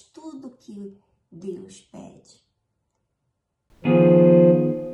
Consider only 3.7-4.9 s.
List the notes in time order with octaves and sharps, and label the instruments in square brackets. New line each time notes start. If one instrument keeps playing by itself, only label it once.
[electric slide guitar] D#3 B3 G#4 [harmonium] F3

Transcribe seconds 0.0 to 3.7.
tudo que Deus pede